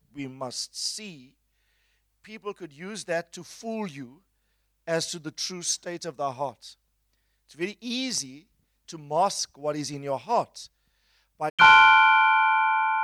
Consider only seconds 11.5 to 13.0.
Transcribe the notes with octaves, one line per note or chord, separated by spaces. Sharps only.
A5 C6 F6 F#6 D7 G7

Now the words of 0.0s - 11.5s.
we must see, people could use that to fool you as to the true state of the heart. It's very easy to mask what is in your heart by